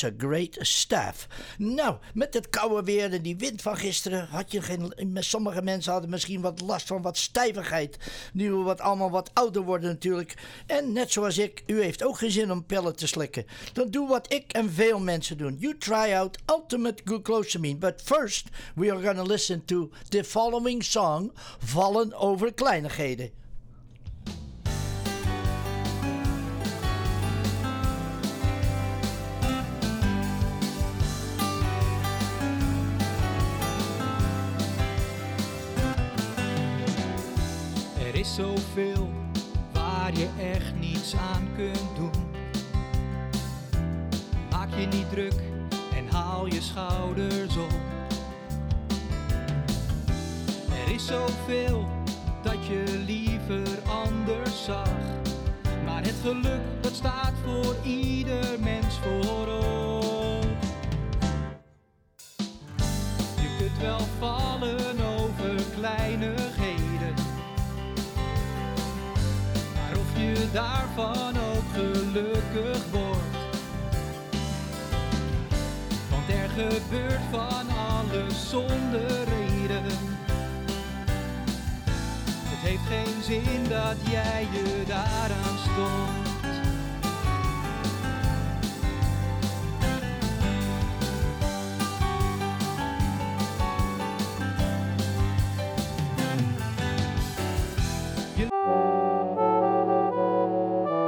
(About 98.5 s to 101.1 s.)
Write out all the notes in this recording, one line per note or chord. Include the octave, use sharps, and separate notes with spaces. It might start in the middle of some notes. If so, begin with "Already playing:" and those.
Already playing: G4
G2 F#3
A2 F#3 A4
G4
G4
A2 F#3 B4
E3 D5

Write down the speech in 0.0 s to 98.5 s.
a great staff. Nou, met het koude weer en die wind van gisteren had je geen. Sommige mensen hadden misschien wat last van wat stijvigheid. Nu we wat allemaal wat ouder worden natuurlijk. En net zoals ik, u heeft ook geen zin om pillen te slikken. Dan doe wat ik en veel mensen doen. You try out ultimate glucosamine. But first, we are going to listen to the following song: Vallen over kleinigheden. Er is zoveel waar je echt niets aan kunt doen. Maak je niet druk je schouders op. Er is zoveel dat je liever anders zag. Maar het geluk dat staat voor ieder mens voorop. Je kunt wel vallen over kleinigheden. Maar of je daarvan ook gelukkig wordt. Gebeurt van alles zonder reden. Het heeft geen zin dat jij je daaraan stond. Je